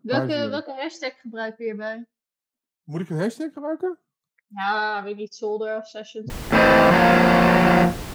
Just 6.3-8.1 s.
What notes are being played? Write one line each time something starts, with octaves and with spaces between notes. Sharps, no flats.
A2 E3 C4 D#5
F3 F#3 A#3 C#5